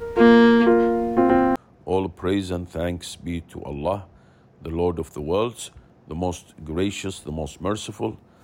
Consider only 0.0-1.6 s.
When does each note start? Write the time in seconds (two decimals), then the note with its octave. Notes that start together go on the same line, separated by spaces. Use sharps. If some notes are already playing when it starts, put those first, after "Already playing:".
Already playing: A#4
0.17 A#3 F4 A#4
0.66 F4 A#4
1.17 C4 F4
1.29 C4 F4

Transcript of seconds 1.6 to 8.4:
all praise and thanks be to Allah, the Lord of the worlds, the most gracious, the most merciful,